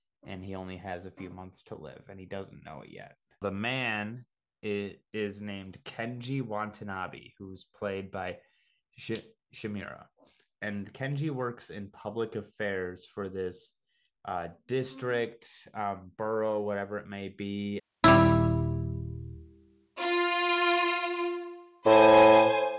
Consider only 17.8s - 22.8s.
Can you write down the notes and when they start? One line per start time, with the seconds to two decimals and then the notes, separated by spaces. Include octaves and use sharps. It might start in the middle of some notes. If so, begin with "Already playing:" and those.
18.04 D#1 G3 C4 E4
20.00 F4
21.86 A2 C5 G#5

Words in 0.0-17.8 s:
and he only has a few months to live and he doesn't know it yet. The man is named Kenji Watanabe, who's played by Sh-. And Kenji works in public affairs for this uh, district, um, borough, whatever it may be.